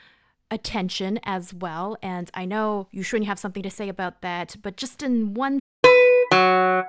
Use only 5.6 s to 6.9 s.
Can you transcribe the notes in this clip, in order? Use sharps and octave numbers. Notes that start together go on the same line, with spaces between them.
B4
F#3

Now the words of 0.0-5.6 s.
attention as well. And I know you shouldn't have something to say about that, but just in one